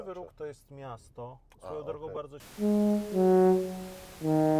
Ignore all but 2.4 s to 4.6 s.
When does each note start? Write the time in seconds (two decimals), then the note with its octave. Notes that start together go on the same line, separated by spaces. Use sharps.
2.60 G#3
3.14 F#3
4.23 D#3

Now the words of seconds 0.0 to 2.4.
znaczy. Róg to jest miasto, A, swoją drogą okej. bardzo